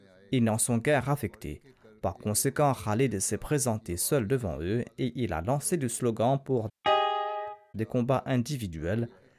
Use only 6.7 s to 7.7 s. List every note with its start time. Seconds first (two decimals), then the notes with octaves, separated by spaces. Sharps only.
6.86 G4 G#4 D#5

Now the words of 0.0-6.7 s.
Ils n'en sont guère affectés. Par conséquent, Khalid s'est présenté seul devant eux et il a lancé du slogan pour